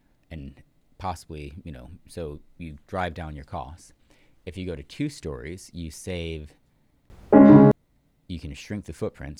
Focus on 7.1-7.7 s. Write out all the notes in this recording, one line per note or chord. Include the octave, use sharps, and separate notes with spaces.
G#3 C#4
C#3